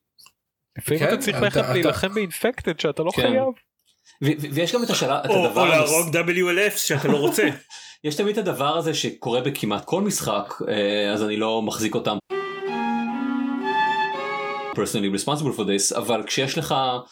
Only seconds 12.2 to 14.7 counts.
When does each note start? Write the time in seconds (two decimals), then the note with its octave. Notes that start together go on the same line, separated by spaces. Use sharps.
12.30 G4
12.69 A#3 G#5
13.10 B3 C#4
13.62 G4 A5
14.15 G#4 C#5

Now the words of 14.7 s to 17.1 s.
personally responsible for this אבל כשיש לך